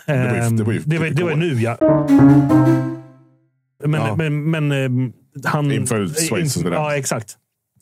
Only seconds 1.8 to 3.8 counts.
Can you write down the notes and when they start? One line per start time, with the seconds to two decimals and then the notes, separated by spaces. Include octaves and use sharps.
1.81 D#4
1.88 D3 D4
2.08 C#4
2.19 C#3 C#4
2.29 D4
2.49 C3 C4 D#4
2.65 E4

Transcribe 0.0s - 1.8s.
var ju- Ehm, det var ju det var, det var nu, ja.